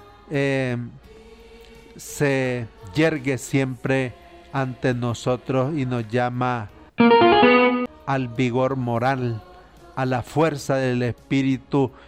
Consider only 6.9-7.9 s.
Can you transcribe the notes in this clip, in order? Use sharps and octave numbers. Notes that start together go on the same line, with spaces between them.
A#3
A#4
F4
G#4
B3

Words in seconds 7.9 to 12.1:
al vigor moral, a la fuerza del Espíritu